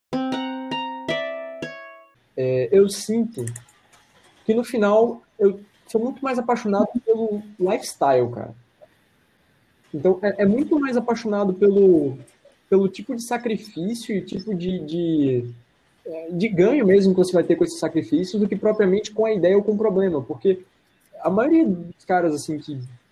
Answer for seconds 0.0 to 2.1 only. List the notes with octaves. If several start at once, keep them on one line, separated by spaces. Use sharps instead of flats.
C4
F#5 A#5
A#5
D5 E5
C#5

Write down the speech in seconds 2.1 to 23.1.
é, eu sinto que no final eu sou muito mais apaixonado pelo lifestyle, cara. Então, é, é muito mais apaixonado pelo, pelo tipo de sacrifício e tipo de, de, é, de ganho mesmo que você vai ter com esses sacrifícios do que propriamente com a ideia ou com o problema. Porque a maioria dos caras, assim, que